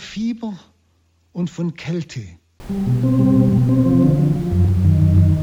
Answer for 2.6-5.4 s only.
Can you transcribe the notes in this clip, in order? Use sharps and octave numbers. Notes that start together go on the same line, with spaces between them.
G3
B2
C4
G3
B2
B2
C4
F3
D3
F3
F3
F#2
F#2
D#3
F#2
D#3